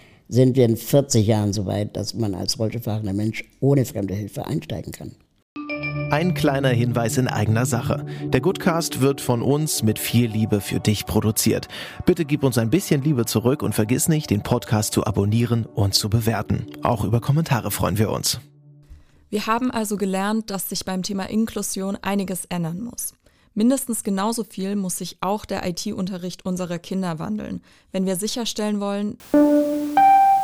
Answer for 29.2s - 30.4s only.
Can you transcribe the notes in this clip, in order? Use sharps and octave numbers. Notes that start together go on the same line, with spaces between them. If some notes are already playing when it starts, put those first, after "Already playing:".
D4
G5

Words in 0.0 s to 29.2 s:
sind wir in 40 Jahren so weit, dass man als rollstuhlfahrender Mensch ohne fremde Hilfe einsteigen kann. Ein kleiner Hinweis in eigener Sache. Der Goodcast wird von uns mit viel Liebe für dich produziert. Bitte gib uns ein bisschen Liebe zurück und vergiss nicht, den Podcast zu abonnieren und zu bewerten. Auch über Kommentare freuen wir uns. Wir haben also gelernt, dass sich beim Thema Inklusion einiges ändern muss. Mindestens genauso viel muss sich auch der IT-Unterricht unserer Kinder wandeln, wenn wir sicherstellen wollen,